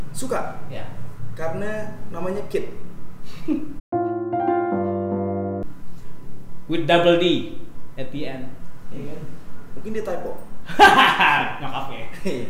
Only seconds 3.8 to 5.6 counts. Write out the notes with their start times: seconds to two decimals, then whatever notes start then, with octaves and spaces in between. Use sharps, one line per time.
3.92 A2 F4 F5
4.32 A2 F5
4.40 G5
4.47 F4 F5
4.72 G2
5.11 G2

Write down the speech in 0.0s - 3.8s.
suka Ya. karena namanya Kid